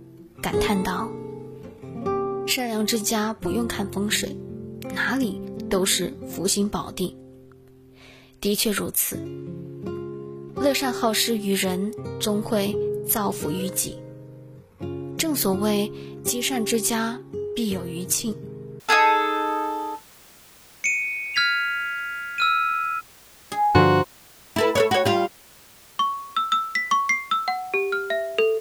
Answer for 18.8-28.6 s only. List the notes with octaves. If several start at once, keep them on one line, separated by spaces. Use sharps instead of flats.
D#4 F4 G#4 A4
C#7 D#7
F6 G#6 B6 C#7 F7
E6 F6 D#7
G#4
G2 D3 F3 F#4 C5 A#5 C6
E4 A4 B4
A4 B4 C#5
F#4 C#5
G3 F4
C#6
E6
E6
B6
C#6
C7
E6
F#5
G4
F6
E5
A4